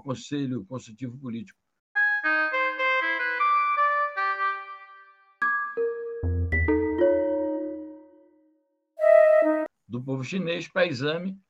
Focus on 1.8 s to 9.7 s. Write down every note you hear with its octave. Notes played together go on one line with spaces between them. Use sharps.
G#5
D#4
C5
C5
E4
B4
D6
D5
G4
G4
D6 G#6
A#4
F2
E2 B6
D#4 A4
F4 C#5
D#5 E5
D#4